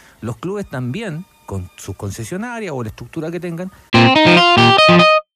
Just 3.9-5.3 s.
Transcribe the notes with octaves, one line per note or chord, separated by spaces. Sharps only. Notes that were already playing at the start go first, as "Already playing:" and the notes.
A#2 C4
D#4
F3
F4
A#2 G4
D#5
F3
D#5